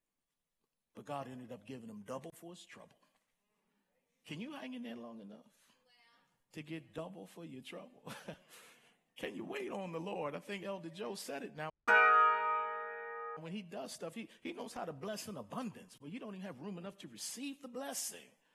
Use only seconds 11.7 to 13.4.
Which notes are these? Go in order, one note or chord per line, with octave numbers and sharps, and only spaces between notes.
G#4 A#4 D#5 F#5